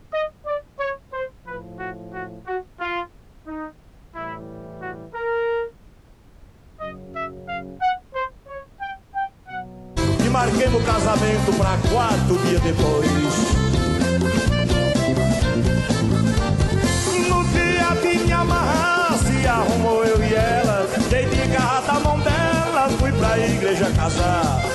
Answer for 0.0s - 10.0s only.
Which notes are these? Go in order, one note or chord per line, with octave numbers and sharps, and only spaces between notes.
D#5
D5
C#5
C5
A2 F3 B4
F#4
F#4
F#4
F4
D#4
A2 E3 G3 E4
F#4
A#4
F#2 C#3 F#3 D#5
E5
F5
F#5
C5
C#5
G5
G5
B2 F#3 F#5